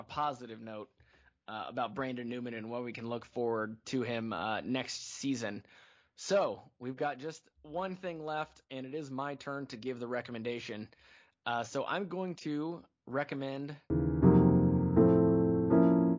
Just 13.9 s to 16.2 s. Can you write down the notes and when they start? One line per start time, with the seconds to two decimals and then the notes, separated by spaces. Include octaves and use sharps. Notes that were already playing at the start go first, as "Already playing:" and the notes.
Already playing: D#2 C#3 E3
14.22 F2 C3 D#3 F#3 A#3
14.96 A2 F3 A3 C4
15.70 F3 A#3 C#4 E4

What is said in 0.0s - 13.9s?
positive note uh, about Brandon Newman and what we can look forward to him uh, next season. So we've got just one thing left, and it is my turn to give the recommendation. Uh, so I'm going to recommend